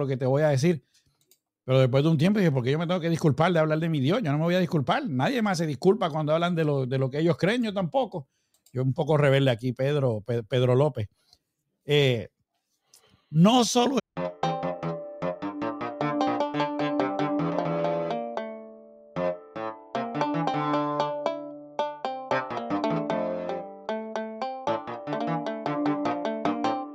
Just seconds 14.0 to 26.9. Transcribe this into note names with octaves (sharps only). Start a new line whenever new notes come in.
F2
E2 C4
F2
E2
F2
G2
A2
A#2
D3 A#3
C4
A#2
D4
D3
D4
D3 C4
C3 G3
D3 G3
E2
F2
F3
E2
F3
A#3
A3
F2
A2
C3 A#3
D3
D4
E3
C4
D3
D4
D4
E4
D4
C4
C3 D4
A#2
A#3
G2
A3
E2
F2 A3
G3
A3
A3
C4
A2 D4
A#2
D3
A3
A#3
E3
A3
D3 F3
D3 G3
A#2 F3
A3
G2 A#3
A2 C4